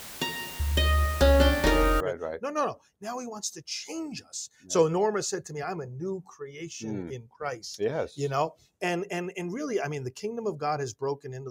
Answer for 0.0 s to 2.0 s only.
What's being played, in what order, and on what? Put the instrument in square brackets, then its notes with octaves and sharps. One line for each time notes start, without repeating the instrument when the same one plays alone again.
[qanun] A#5
[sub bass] D2
[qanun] D#5
[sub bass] C#2 [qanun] C#4
[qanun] D4 G5
[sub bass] F1 [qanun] D#4 A#4